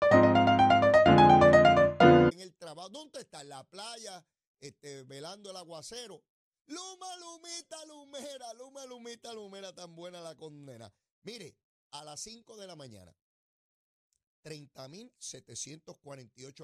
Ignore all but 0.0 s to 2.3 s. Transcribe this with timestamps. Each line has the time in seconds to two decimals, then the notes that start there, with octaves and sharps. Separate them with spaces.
0.02 D5
0.11 G#2 F3 C4 D#5
0.23 D#5
0.35 F5
0.47 F5
0.59 G5
0.70 F5
0.82 D5
0.94 D#5
1.05 F2 D3 F3 G#3 F5
1.18 G#5
1.29 G5
1.41 D5
1.53 D#5
1.65 F5
1.77 D5
2.00 F2 D3 F3 B3 F5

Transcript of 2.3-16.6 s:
en el trabajo. ¿Dónde está? En la playa, este, velando el aguacero. Luma, lumita, lumera, luma, lumita, lumera, tan buena la condena. Mire, a las 5 de la mañana, 30.748